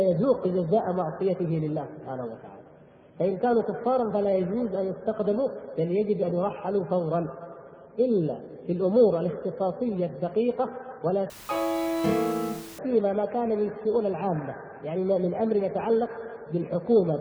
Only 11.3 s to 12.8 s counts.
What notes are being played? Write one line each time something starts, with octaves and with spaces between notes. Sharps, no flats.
E4 C#5 G#5 D#6
E3 A3 A#3